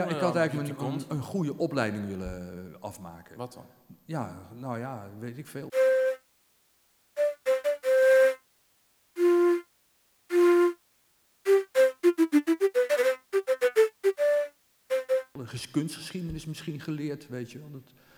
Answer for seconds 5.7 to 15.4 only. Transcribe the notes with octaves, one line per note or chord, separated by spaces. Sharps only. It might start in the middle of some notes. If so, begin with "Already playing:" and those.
C5
D5
C5
D5
C5
F4
F4
G4
C5
F4
E4
D4
E4
G4
B4
D5
B4
C5
G4
C5
B4
A4
G4
D5
C5
C5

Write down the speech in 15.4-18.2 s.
De ges- kunstgeschiedenis misschien geleerd, weet je wel. Dat,